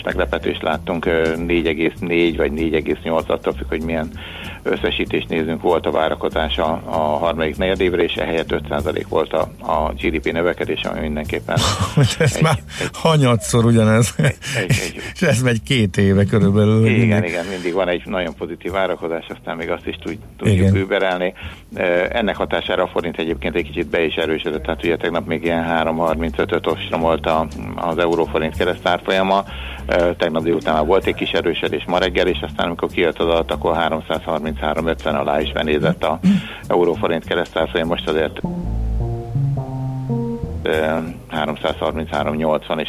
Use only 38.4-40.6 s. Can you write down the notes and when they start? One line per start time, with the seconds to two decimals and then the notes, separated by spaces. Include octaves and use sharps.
38.44 F3
38.63 A1
39.00 A#2
39.35 C#3
39.57 C3
40.09 A#3
40.43 E2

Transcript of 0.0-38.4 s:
meglepetést láttunk, 4,4 vagy 4,8 attól függ, hogy milyen összesítést nézünk, volt a várakozás a, a harmadik negyedévre, és ehelyett 5% volt a, a GDP növekedés, ami mindenképpen... ez egy, már egy, hanyatszor ugyanez, egy, egy, egy, és ez megy két éve körülbelül. Igen, mindig. igen, mindig van egy nagyon pozitív várakozás, aztán még azt is tud, tudjuk überelni. Ennek hatására a forint egyébként egy kicsit be is erősödött, tehát ugye tegnap még ilyen 3.35-öt ostrom volt a, az euróforint keresztárfolyama, tegnap délután már volt egy kis erősödés ma reggel, és aztán amikor kijött az adat, akkor 333.50 alá is benézett a euróforint keresztárfolyam, most azért